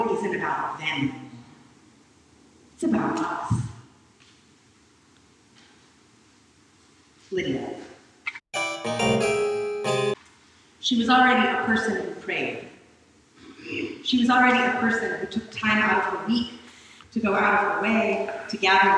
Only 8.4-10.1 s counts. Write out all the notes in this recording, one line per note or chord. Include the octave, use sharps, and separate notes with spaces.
E4 D5 F#5 G5
A#2 D#4
C2 A2 F5 G5 A#5
G#4 E5 G5
C3 G#3 G#4 A5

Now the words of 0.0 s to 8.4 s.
isn't about them. It's about us. Lydia.